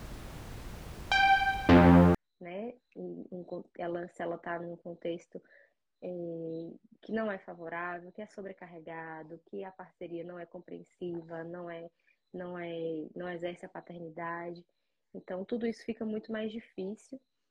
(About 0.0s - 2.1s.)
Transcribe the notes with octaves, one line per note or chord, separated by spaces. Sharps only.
G5
F2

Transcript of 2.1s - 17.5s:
né? ela, se ela está num contexto é, que não é favorável, que é sobrecarregado, que a parceria não é compreensiva, não é, não é, não exerce a paternidade. Então tudo isso fica muito mais difícil